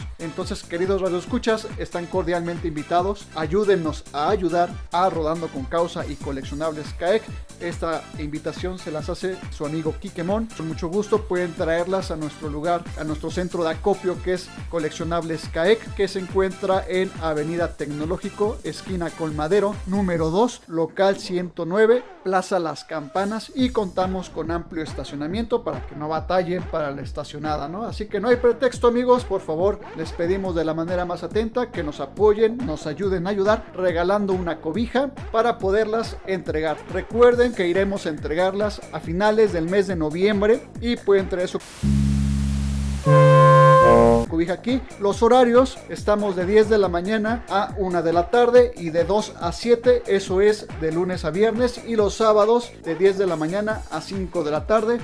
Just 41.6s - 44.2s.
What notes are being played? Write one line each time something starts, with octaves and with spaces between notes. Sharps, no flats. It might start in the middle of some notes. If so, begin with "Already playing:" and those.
C#2
D3 C5
G#1 A#2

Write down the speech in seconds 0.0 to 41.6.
Entonces, queridos radioescuchas, están cordialmente invitados. Ayúdennos a ayudar a Rodando con Causa y Coleccionables CAEC. Esta invitación se las hace su amigo Kikemon. Con mucho gusto pueden traerlas a nuestro lugar, a nuestro centro de acopio que es Coleccionables CAEC, que se encuentra en Avenida Tecnológico, esquina Colmadero, número 2, local 109, Plaza Las Campanas y contamos con amplio estacionamiento para que no batallen para la estacionada, ¿no? Así que no hay pretexto amigos, por favor, les pedimos de la manera más atenta que nos apoyen, nos ayuden a ayudar regalando una cobija para poderlas entregar. Recuerden que iremos a entregarlas a finales del mes de noviembre y pueden traer su